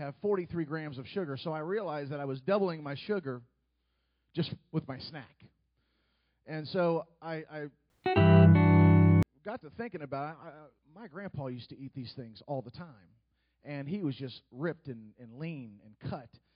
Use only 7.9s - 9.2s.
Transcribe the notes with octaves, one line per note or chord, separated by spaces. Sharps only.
F#4
G2 E3 E4 G4
D4 F#4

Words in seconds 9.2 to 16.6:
got to thinking about it. I, my grandpa used to eat these things all the time, and he was just ripped and, and lean and cut.